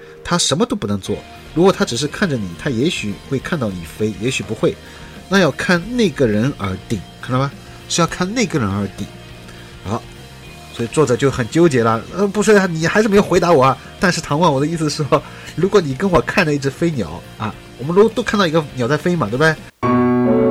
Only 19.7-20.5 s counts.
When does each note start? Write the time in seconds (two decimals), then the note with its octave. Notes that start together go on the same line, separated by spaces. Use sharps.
19.83 B2 C#6
20.24 A3 C#4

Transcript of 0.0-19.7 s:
他什么都不能做。如果他只是看着你，他也许会看到你飞，也许不会。”那要看那个人而定，看到吗？是要看那个人而定。好，所以作者就很纠结了。呃，不是，你还是没有回答我啊。但是唐万，我的意思是说，如果你跟我看了一只飞鸟啊，我们都都看到一个鸟在飞嘛，对不对？